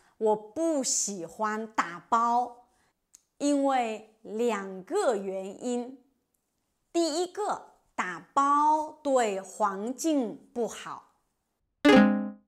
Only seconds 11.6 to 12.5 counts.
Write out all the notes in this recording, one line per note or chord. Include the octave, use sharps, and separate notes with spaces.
G#3 C4 D4 G#4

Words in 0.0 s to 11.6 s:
我不喜欢打包，因为两个原因。第一个，打包对环境不好。